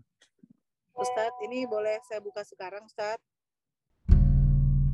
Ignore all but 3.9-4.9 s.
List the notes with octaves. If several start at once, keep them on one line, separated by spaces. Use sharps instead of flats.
D#1 C#3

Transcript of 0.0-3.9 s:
Ustadz, ini boleh saya buka sekarang, Ustadz?